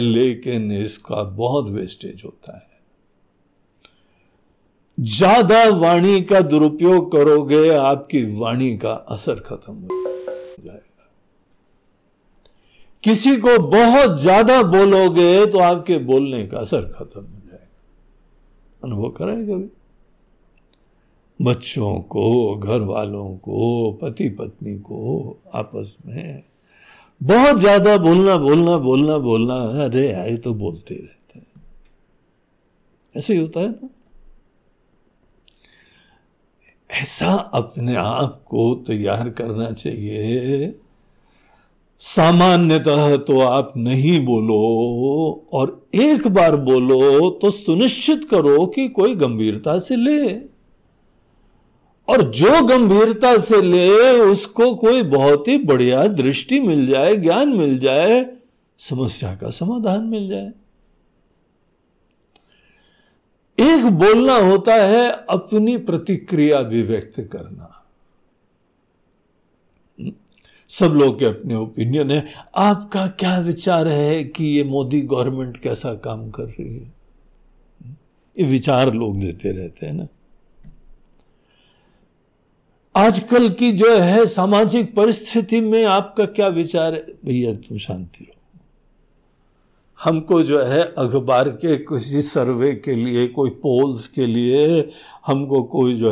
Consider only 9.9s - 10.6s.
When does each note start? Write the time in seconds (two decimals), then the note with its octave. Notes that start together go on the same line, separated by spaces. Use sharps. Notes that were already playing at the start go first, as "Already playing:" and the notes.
Already playing: F#4
10.05 C5
10.28 C5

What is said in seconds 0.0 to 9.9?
लेकिन इसका बहुत वेस्टेज होता है। ज़्यादा वाणी का दुरुपयोग करोगे, आपकी वाणी का असर खत्म हो